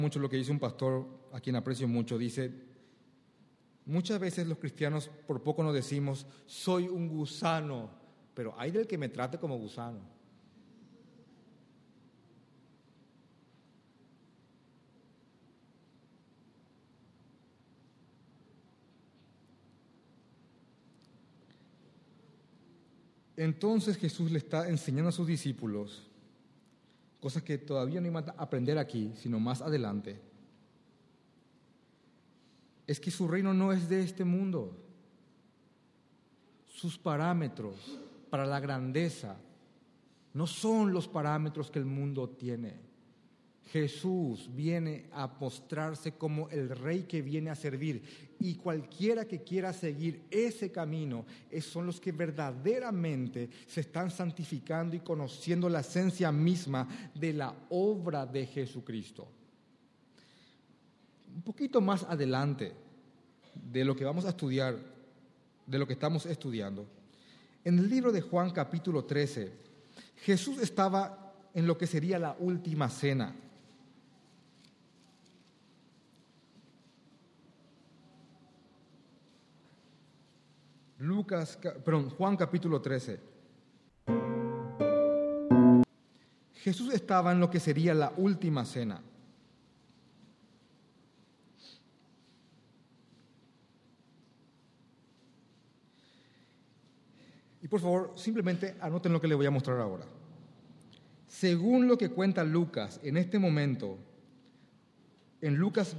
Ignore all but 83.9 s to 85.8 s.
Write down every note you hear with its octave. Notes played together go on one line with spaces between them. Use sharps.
C3 A#3 C5
D4 B4 D5
B2 C5 E5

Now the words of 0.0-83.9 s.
mucho lo que dice un pastor a quien aprecio mucho, dice, muchas veces los cristianos por poco nos decimos, soy un gusano, pero hay del que me trate como gusano. Entonces Jesús le está enseñando a sus discípulos cosas que todavía no iban a aprender aquí, sino más adelante, es que su reino no es de este mundo. Sus parámetros para la grandeza no son los parámetros que el mundo tiene. Jesús viene a postrarse como el rey que viene a servir y cualquiera que quiera seguir ese camino son los que verdaderamente se están santificando y conociendo la esencia misma de la obra de Jesucristo. Un poquito más adelante de lo que vamos a estudiar, de lo que estamos estudiando, en el libro de Juan capítulo 13, Jesús estaba en lo que sería la última cena. Lucas, perdón, Juan capítulo 13.